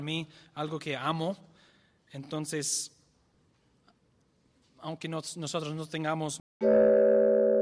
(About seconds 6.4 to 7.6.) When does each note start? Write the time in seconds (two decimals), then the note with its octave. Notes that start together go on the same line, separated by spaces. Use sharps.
6.61 A3 G4 B4 C#5 D#5